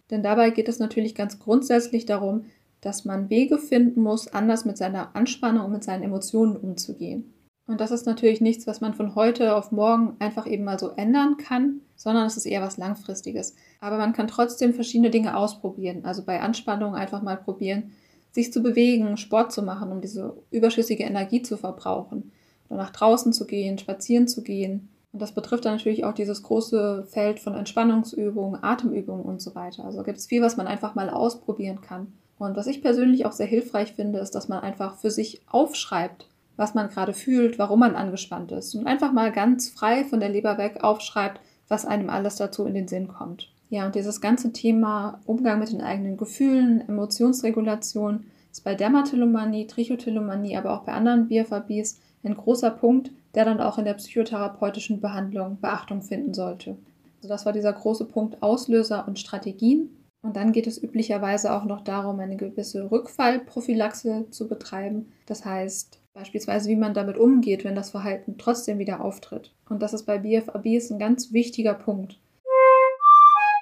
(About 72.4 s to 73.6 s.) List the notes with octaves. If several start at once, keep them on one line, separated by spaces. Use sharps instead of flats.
C5
D6
G#5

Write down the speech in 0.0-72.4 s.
Denn dabei geht es natürlich ganz grundsätzlich darum, dass man Wege finden muss, anders mit seiner Anspannung und mit seinen Emotionen umzugehen. Und das ist natürlich nichts, was man von heute auf morgen einfach eben mal so ändern kann, sondern es ist eher was Langfristiges. Aber man kann trotzdem verschiedene Dinge ausprobieren. Also bei Anspannung einfach mal probieren, sich zu bewegen, Sport zu machen, um diese überschüssige Energie zu verbrauchen. Oder nach draußen zu gehen, spazieren zu gehen. Und das betrifft dann natürlich auch dieses große Feld von Entspannungsübungen, Atemübungen und so weiter. Also gibt es viel, was man einfach mal ausprobieren kann. Und was ich persönlich auch sehr hilfreich finde, ist, dass man einfach für sich aufschreibt, was man gerade fühlt, warum man angespannt ist. Und einfach mal ganz frei von der Leber weg aufschreibt, was einem alles dazu in den Sinn kommt. Ja, und dieses ganze Thema Umgang mit den eigenen Gefühlen, Emotionsregulation ist bei Dermatillomanie, Trichotillomanie, aber auch bei anderen BFABs ein großer Punkt, der dann auch in der psychotherapeutischen Behandlung Beachtung finden sollte. Also das war dieser große Punkt Auslöser und Strategien. Und dann geht es üblicherweise auch noch darum, eine gewisse Rückfallprophylaxe zu betreiben. Das heißt beispielsweise, wie man damit umgeht, wenn das Verhalten trotzdem wieder auftritt. Und das ist bei BFABs ein ganz wichtiger Punkt.